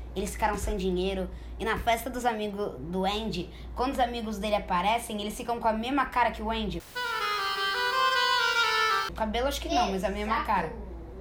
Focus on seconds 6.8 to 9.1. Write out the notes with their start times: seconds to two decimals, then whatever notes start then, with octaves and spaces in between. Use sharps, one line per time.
6.96 B4
7.05 A#4
7.13 A4
7.20 G#4
7.39 G4
7.56 G4
7.75 B4
7.92 C5
8.11 C5
8.15 B4
8.40 A#4
8.55 A#4
8.63 A4
8.91 G4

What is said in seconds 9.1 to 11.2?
O cabelo acho que não, mas a mesma Exato. cara.